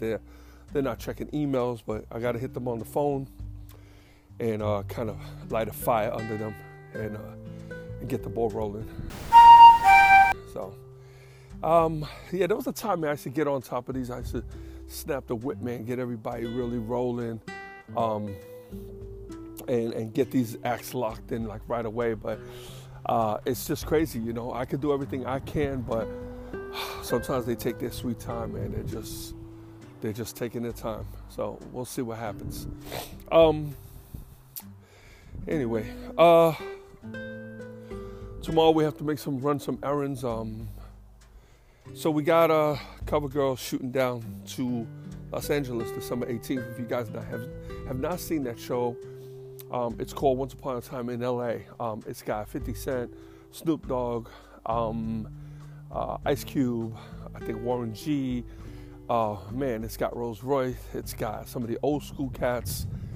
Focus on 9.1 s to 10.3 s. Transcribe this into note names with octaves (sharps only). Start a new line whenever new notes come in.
A#5
G5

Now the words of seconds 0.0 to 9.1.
they're they're not checking emails. But I got to hit them on the phone and uh, kind of light a fire under them and uh, and get the ball rolling.